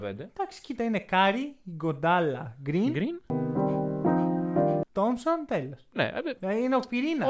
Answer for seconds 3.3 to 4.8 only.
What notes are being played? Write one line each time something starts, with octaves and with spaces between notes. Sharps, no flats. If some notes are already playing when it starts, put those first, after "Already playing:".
Already playing: C3 D#3 B3
D#3 G3 C4
F3 C4 D#4
D#3 G3 D4 F4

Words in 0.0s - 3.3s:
Εντάξει, κοίτα, είναι Curry, Iguodala, Green, Green.